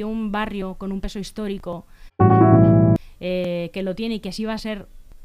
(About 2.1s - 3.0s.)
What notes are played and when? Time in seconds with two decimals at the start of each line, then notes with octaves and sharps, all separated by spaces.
2.19 A1 A2 G3 F#4
2.30 F#4
2.41 E4
2.52 B1 A2 E3 G3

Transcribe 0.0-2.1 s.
un barrio con un peso histórico